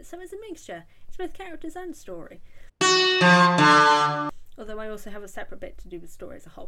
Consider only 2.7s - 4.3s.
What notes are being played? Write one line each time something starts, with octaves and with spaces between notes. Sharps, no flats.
F#4
F3
D3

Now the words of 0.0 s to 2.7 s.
So it's a mixture. It's both characters and story